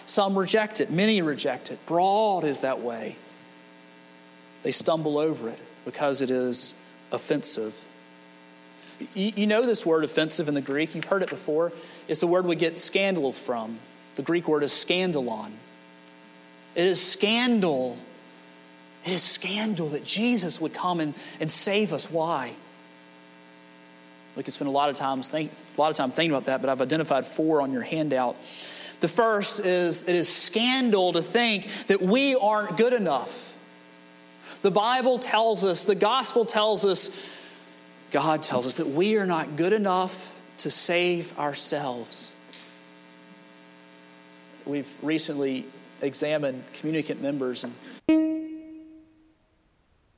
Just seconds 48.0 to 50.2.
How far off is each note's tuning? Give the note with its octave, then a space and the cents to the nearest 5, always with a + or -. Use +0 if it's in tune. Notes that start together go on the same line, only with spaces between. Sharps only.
D#4 +30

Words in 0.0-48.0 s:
some reject it. Many reject it. Broad is that way. They stumble over it because it is offensive. You know this word offensive in the Greek, you've heard it before. It's the word we get scandal from. The Greek word is scandalon. It is scandal. It is scandal that Jesus would come and, and save us. Why? We could spend a lot of times think, a lot of time thinking about that, but I've identified four on your handout. The first is it is scandal to think that we aren't good enough. The Bible tells us, the gospel tells us, God tells us that we are not good enough to save ourselves. We've recently examined communicant members, and